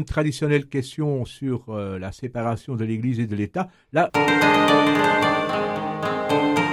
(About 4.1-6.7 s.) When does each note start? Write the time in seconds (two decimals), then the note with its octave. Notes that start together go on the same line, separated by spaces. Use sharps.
4.14 D3 A#4
4.28 C5
4.41 G#3 D4 D#5
4.54 D#5
4.68 D3 D5
4.87 C5
4.95 G#3 D4
5.04 C5
5.21 D#3 D5
5.49 G#3 C4
5.76 D#3
6.03 G#3 C4
6.29 D3 C5
6.56 F3 A#4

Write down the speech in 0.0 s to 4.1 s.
traditionnelle question sur euh, la séparation de l'Église et de l'État. Là,